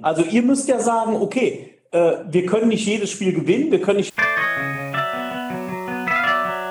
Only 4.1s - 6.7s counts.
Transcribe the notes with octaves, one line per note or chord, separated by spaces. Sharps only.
A3 C5 D5
E3 C#5 D#5
C#3
C#3
F#3 D5 E5
B3
B3
F#3
F#3
B3
B3 E5
F5
F#3 D5 E5
F#3